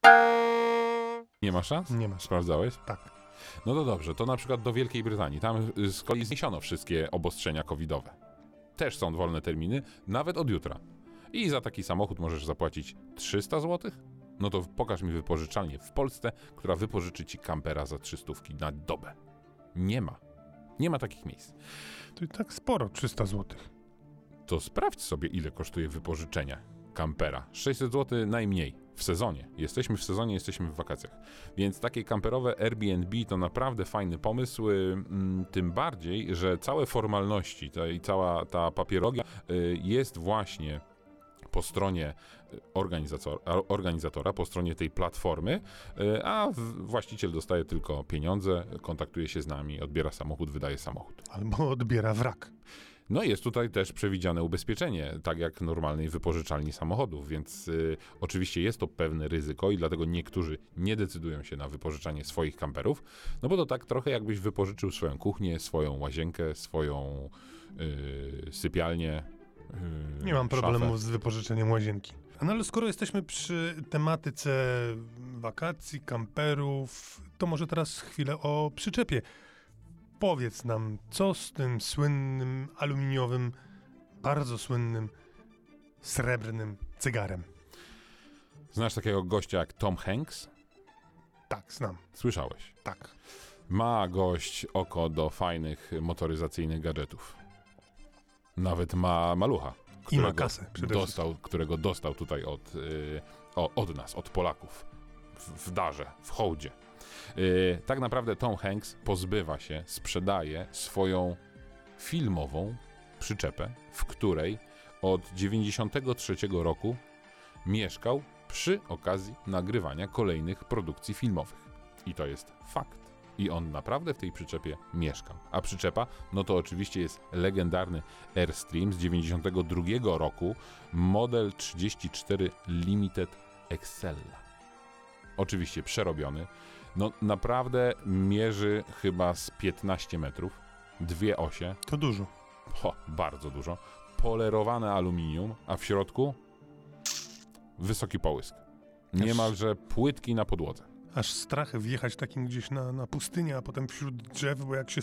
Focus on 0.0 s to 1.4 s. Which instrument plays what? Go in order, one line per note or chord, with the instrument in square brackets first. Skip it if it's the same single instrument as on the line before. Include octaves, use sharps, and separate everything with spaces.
[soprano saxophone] A#3 [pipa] F5 G5 [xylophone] D#6 F#6 G#6